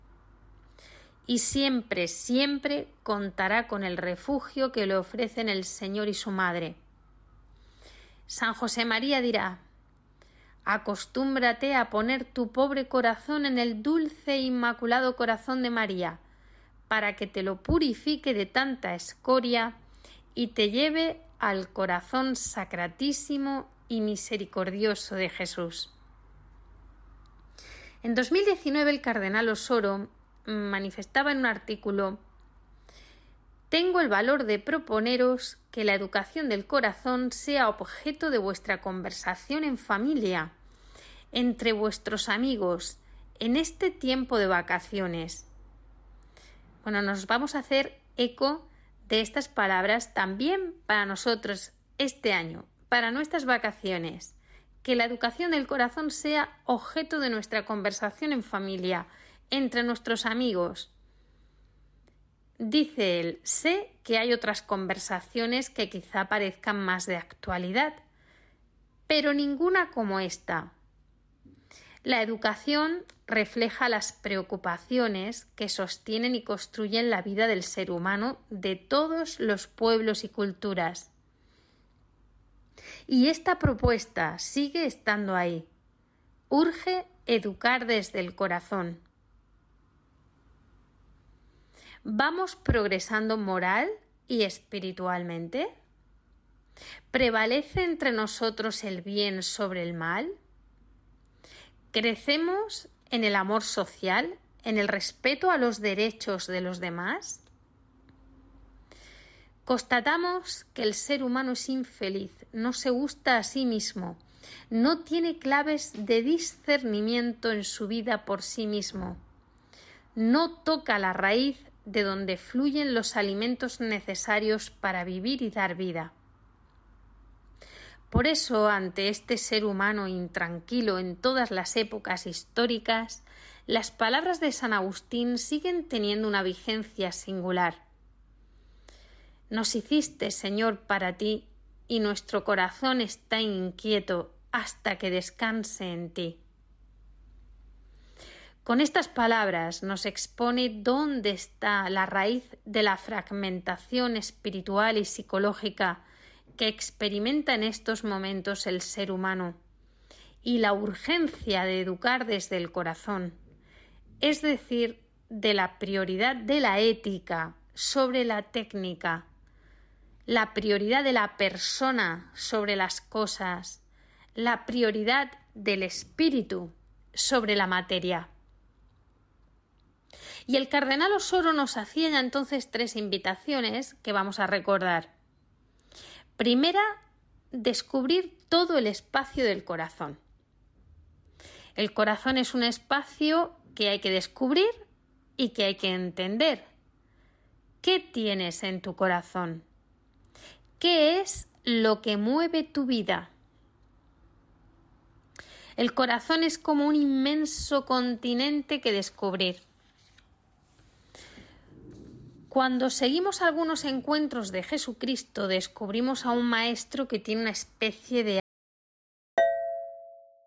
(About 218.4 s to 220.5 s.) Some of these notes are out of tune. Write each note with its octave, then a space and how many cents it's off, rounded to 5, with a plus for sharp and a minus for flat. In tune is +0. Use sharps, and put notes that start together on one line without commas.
C#5 +0 E5 +30